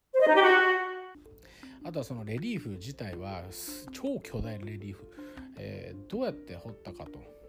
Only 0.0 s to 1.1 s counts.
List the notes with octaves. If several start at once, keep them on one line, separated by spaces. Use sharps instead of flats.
C5
D#5
D#4
G4
F#4